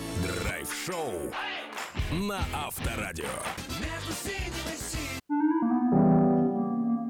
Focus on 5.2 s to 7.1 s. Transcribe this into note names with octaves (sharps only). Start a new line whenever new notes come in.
D4
D#4
E4
A#3
B3
C#3 E3 G3
A#3
A#3